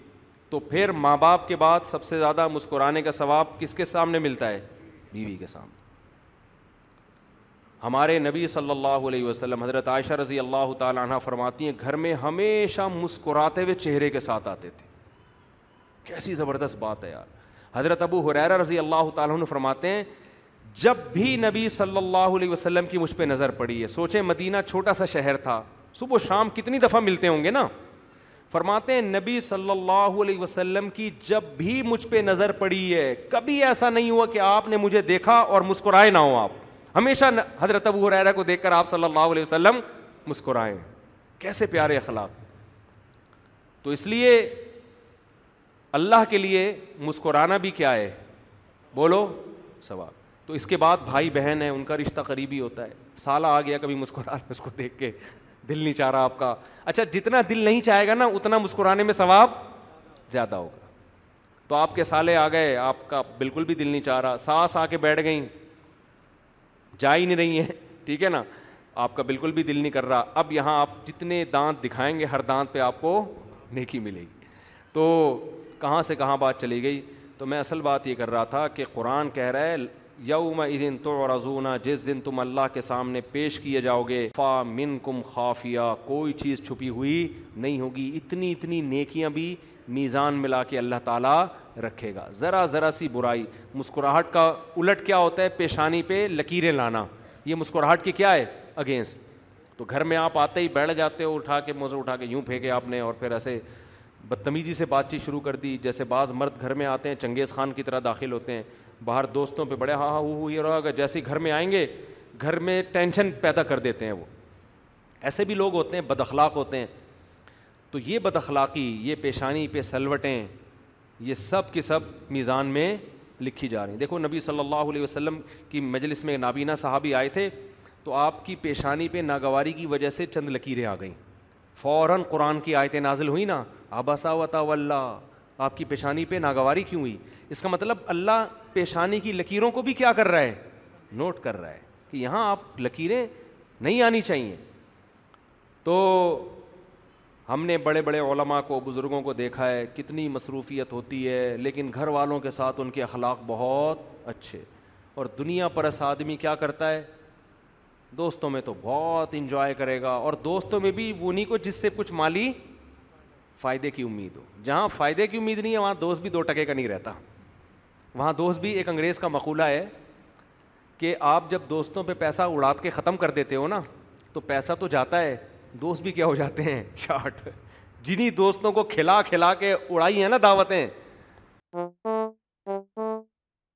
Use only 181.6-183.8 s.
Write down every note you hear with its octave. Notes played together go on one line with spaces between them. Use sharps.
F3
A3
G3
A3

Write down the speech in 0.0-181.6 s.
تو پھر ماں باپ کے بعد سب سے زیادہ مسکرانے کا ثواب کس کے سامنے ملتا ہے بیوی کے سامنے ہمارے نبی صلی اللہ علیہ وسلم حضرت عائشہ رضی اللہ تعالیٰ عنہ فرماتی ہیں گھر میں ہمیشہ مسکراتے ہوئے چہرے کے ساتھ آتے تھے کیسی زبردست بات ہے یار حضرت ابو حریرہ رضی اللہ تعالیٰ عنہ فرماتے ہیں جب بھی نبی صلی اللہ علیہ وسلم کی مجھ پہ نظر پڑی ہے سوچے مدینہ چھوٹا سا شہر تھا صبح و شام کتنی دفعہ ملتے ہوں گے نا فرماتے ہیں نبی صلی اللہ علیہ وسلم کی جب بھی مجھ پہ نظر پڑی ہے کبھی ایسا نہیں ہوا کہ آپ نے مجھے دیکھا اور مسکرائے نہ ہوں آپ ہمیشہ حضرت ابو ریرا کو دیکھ کر آپ صلی اللہ علیہ وسلم مسکرائیں کیسے پیارے اخلاق تو اس لیے اللہ کے لیے مسکرانا بھی کیا ہے بولو سوال تو اس کے بعد بھائی بہن ہیں ان کا رشتہ قریبی ہوتا ہے سالہ آ گیا کبھی مسکرانا اس کو دیکھ کے دل نہیں چاہ رہا آپ کا اچھا جتنا دل نہیں چاہے گا نا اتنا مسکرانے میں ثواب زیادہ ہوگا تو آپ کے سالے آ گئے آپ کا بالکل بھی دل نہیں چاہ رہا ساس آ کے بیٹھ گئیں جا ہی نہیں رہی ہیں ٹھیک ہے نا آپ کا بالکل بھی دل نہیں کر رہا اب یہاں آپ جتنے دانت دکھائیں گے ہر دانت پہ آپ کو نیکی ملے گی تو کہاں سے کہاں بات چلی گئی تو میں اصل بات یہ کر رہا تھا کہ قرآن کہہ رہا ہے یوم ادن تو رضونا جس دن تم اللہ کے سامنے پیش کیے جاؤ گے فا من کم خافیہ کوئی چیز چھپی ہوئی نہیں ہوگی اتنی اتنی نیکیاں بھی میزان ملا کے اللہ تعالیٰ رکھے گا ذرا ذرا سی برائی مسکراہٹ کا الٹ کیا ہوتا ہے پیشانی پہ لکیریں لانا یہ مسکراہٹ کی کیا ہے اگینسٹ تو گھر میں آپ آتے ہی بیٹھ جاتے ہو اٹھا کے موزے اٹھا کے یوں پھینکے آپ نے اور پھر ایسے بدتمیزی سے بات چیت شروع کر دی جیسے بعض مرد گھر میں آتے ہیں چنگیز خان کی طرح داخل ہوتے ہیں باہر دوستوں پہ بڑے ہا ہاں یہ رہا جیسے گھر میں آئیں گے گھر میں ٹینشن پیدا کر دیتے ہیں وہ ایسے بھی لوگ ہوتے ہیں بد اخلاق ہوتے ہیں تو یہ بد اخلاقی یہ پیشانی پہ سلوٹیں یہ سب کے سب میزان میں لکھی جا رہی ہیں دیکھو نبی صلی اللہ علیہ وسلم کی مجلس میں نابینا صحابی آئے تھے تو آپ کی پیشانی پہ ناگواری کی وجہ سے چند لکیریں آ گئیں فوراً قرآن کی آیتیں نازل ہوئیں نا و اللہ آپ کی پیشانی پہ ناگواری کیوں ہوئی اس کا مطلب اللہ پیشانی کی لکیروں کو بھی کیا کر رہا ہے نوٹ کر رہا ہے کہ یہاں آپ لکیریں نہیں آنی چاہیے تو ہم نے بڑے بڑے علماء کو بزرگوں کو دیکھا ہے کتنی مصروفیت ہوتی ہے لیکن گھر والوں کے ساتھ ان کے اخلاق بہت اچھے اور دنیا پرس آدمی کیا کرتا ہے دوستوں میں تو بہت انجوائے کرے گا اور دوستوں میں بھی انہیں کو جس سے کچھ مالی فائدے کی امید ہو جہاں فائدے کی امید نہیں ہے وہاں دوست بھی دو ٹکے کا نہیں رہتا وہاں دوست بھی ایک انگریز کا مقولہ ہے کہ آپ جب دوستوں پہ پیسہ اڑا کے ختم کر دیتے ہو نا تو پیسہ تو جاتا ہے دوست بھی کیا ہو جاتے ہیں شارٹ جنہیں دوستوں کو کھلا کھلا کے اڑائی ہیں نا دعوتیں